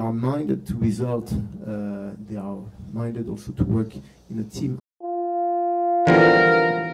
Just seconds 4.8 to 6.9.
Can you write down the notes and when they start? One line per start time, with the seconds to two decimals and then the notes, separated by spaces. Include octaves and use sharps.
5.02 F4
6.07 D3 E3 F3 G3 B3 A#4